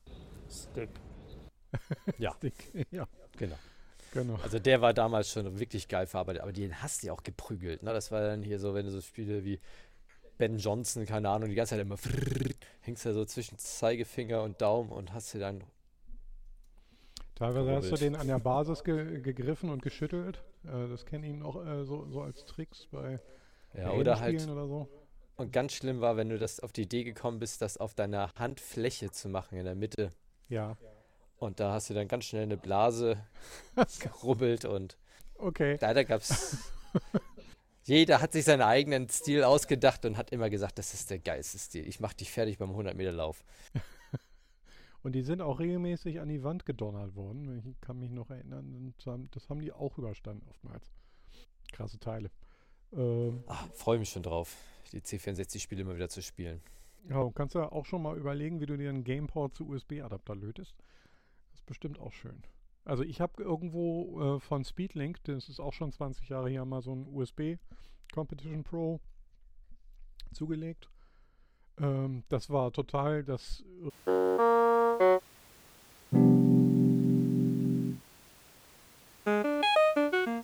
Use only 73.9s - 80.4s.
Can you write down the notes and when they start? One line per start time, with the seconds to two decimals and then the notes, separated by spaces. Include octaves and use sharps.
74.07 F#2
74.38 A#3
75.00 F#3
76.12 C3 F3 G3 B3 D4 G4
79.27 G#3
79.44 D4
79.63 G#5
79.76 D#5
79.97 D4
80.13 F#4
80.26 A#3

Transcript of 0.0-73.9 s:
Stick. ja, Stick. ja, genau. Genau. Also der war damals schon wirklich geil verarbeitet, aber den hast du ja auch geprügelt. Ne? Das war dann hier so, wenn du so Spiele wie Ben Johnson, keine Ahnung, die ganze Zeit immer hängst da so zwischen Zeigefinger und Daumen und hast dir dann Teilweise hast du den an der Basis ge gegriffen und geschüttelt. Äh, das kennen ihn auch äh, so, so als Tricks bei ja, oder halt oder so. und ganz schlimm war, wenn du das auf die Idee gekommen bist, das auf deiner Handfläche zu machen in der Mitte Ja. Und da hast du dann ganz schnell eine Blase gerubbelt und Okay. leider gab's jeder hat sich seinen eigenen Stil ausgedacht und hat immer gesagt, das ist der geilste Stil. Ich mach dich fertig beim 100 Meter Lauf. Und die sind auch regelmäßig an die Wand gedonnert worden. Ich kann mich noch erinnern. Das haben die auch überstanden oftmals. Krasse Teile. Ähm, Ah, freue mich schon drauf, die C64-Spiele immer wieder zu spielen. ja, und kannst ja auch schon mal überlegen, wie du dir einen Gameport zu USB-Adapter lötest. Ist bestimmt auch schön. Also ich habe irgendwo äh, von Speedlink, das ist auch schon 20 Jahre hier, mal so ein USB Competition Pro zugelegt. Ähm, das war total das